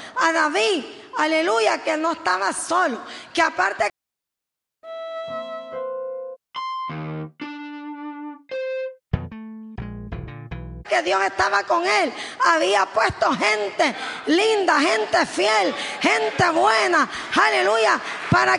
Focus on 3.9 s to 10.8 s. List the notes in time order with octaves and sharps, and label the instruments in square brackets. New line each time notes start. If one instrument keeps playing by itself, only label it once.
[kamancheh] E5
[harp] A#3 C4
B4 C5 F5
[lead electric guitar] C6
D#2
D4
C5
[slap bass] F2 B2 D#3 F#3
A3
A#1 D3 G#3
F1 B1 A2 E3
A#2 D3
B1 E3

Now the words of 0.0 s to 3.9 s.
a David aleluya, que no estaba solo, que aparte